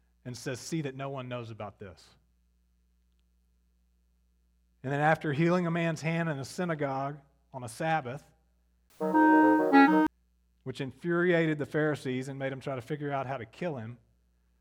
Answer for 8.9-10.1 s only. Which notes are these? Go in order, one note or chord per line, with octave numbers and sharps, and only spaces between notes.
D#3 F#3
F2 D#4
D#3 F#3
F2
D#3 F#3
F2 C#4
D#3 F#3 D#4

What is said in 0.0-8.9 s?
and says, "See that no one knows about this." And then after healing a man's hand in a synagogue on a Sabbath,